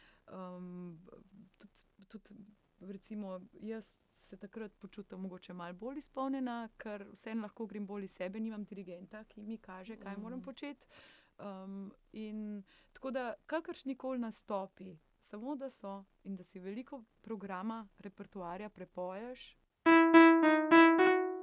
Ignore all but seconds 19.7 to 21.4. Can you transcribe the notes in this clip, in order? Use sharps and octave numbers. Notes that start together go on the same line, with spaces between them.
E4
E4
D#4
E4
F#4